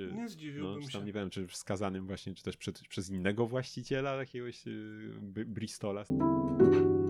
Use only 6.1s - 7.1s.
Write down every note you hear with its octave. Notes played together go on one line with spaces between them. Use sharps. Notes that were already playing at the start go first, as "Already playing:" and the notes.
Already playing: E2 D3 G3 C4 E4
E4
G2 E3 G3 D4 F#4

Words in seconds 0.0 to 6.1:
E, nie zdziwiłbym no, czy tam, się. Nie wiem, czy wskazanym właśnie, czy też przed, przez innego właściciela jakiegoś y, Bristola, z